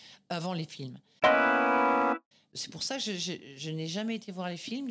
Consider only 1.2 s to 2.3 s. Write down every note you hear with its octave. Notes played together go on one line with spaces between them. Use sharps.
A#3 B3 C#4 E4 B4 D#5 F#5 C6